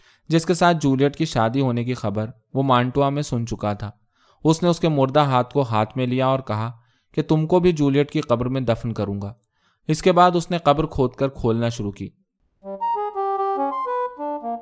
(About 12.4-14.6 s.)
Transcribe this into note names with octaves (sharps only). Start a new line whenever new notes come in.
G3
A#5
G#4
G4
G4
C#4
C6
B4
D4
A#3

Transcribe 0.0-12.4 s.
جس کے ساتھ جولیٹ کی شادی ہونے کی خبر وہ مانٹوا میں سن چکا تھا۔ اس نے اس کے مردہ ہاتھ کو ہاتھ میں لیا اور کہا کہ تم کو بھی جولیٹ کی قبر میں دفن کروں گا۔ اس کے بعد اس نے قبر کھود کر کھولنا شروع کی۔